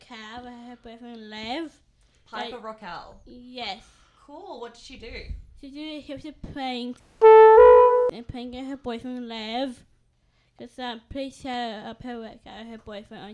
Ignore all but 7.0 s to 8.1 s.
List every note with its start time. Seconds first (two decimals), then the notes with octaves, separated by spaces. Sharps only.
7.23 A4
7.58 B4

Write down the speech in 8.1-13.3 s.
and pranking her boyfriend Lev. Because um, uh, please share uh, a Paperwork Cow with her boyfriend on